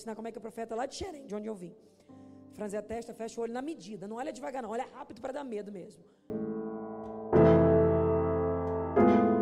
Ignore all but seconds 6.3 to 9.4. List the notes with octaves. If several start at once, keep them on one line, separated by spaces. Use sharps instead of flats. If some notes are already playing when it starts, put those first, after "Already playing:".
Already playing: A1 A2 G#3
F2 C3 E3 A3 E4
A2 G#3 B3 F4 G#4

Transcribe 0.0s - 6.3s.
ensinar como é que é profeta lá de Xerém, de onde eu vim. Franze a testa, fecha o olho na medida. Não olha devagar, não. Olha rápido para dar medo mesmo.